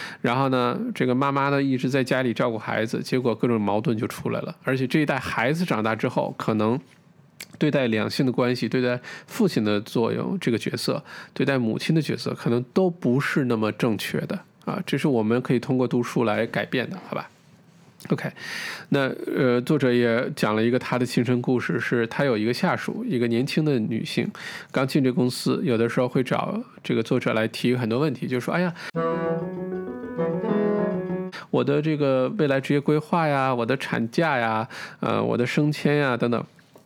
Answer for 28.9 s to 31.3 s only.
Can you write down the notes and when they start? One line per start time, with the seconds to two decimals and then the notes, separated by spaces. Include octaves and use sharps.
28.96 E3 B3
29.12 F#3
29.26 F#3
29.42 F#3
29.57 F#3
29.72 F#4
29.87 B3
30.03 B3
30.18 E3 F#3
30.33 F#3
30.43 A3
30.48 E3 G#3 B3
30.63 F#3
30.79 F#3
30.94 F#3
31.09 F#3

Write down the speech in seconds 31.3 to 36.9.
我的这个未来职业规划呀，我的产假呀，呃，我的升迁呀，等等。”